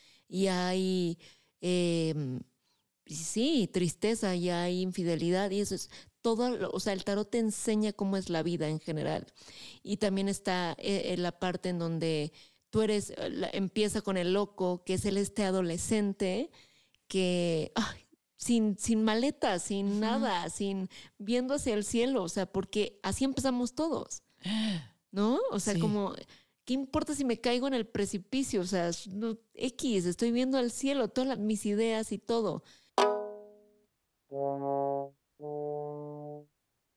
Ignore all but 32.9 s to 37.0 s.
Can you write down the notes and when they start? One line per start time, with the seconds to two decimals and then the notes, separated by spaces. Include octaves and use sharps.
32.98 G#3 A3 B3
34.31 C#3
35.41 D3